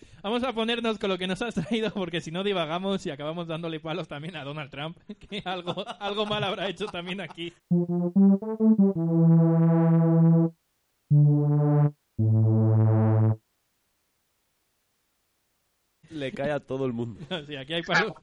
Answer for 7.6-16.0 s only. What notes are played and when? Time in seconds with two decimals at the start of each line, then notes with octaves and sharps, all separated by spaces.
7.71 F3
7.88 F3
8.16 G3
8.42 A3
8.60 A3
8.78 G3
8.95 E3
11.11 D3
12.19 A2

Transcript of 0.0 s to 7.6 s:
vamos a ponernos con lo que nos has traído porque si no divagamos y acabamos dándole palos también a Donald Trump, que algo, algo mal habrá hecho también aquí.